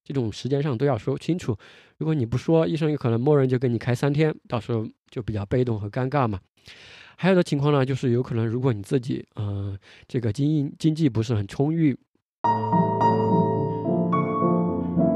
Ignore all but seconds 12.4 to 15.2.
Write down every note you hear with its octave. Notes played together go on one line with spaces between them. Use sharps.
A2 A#5
E3 G3 A#5
A2 A#5
E3 G3
D3
F3 A#3 E4
D3 C#6
F3 A#3 E4
F2
E3 A#3 C#4 E4